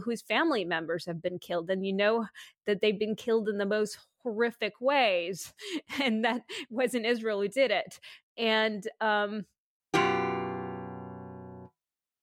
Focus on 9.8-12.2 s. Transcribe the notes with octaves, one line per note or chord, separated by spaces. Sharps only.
F#2 B2 F4 G4